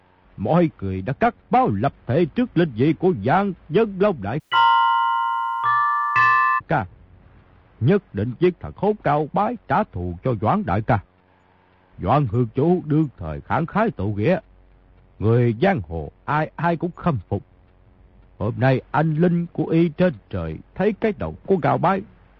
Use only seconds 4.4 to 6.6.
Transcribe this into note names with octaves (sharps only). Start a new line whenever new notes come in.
A#5 C6 F6 B6 F#7
D6 A6
C6 D6 A6 B6 E7